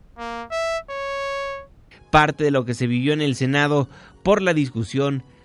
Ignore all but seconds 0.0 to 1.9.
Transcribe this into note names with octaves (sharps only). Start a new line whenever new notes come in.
A#3
E5
C#5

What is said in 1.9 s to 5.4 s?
Parte de lo que se vivió en el Senado por la discusión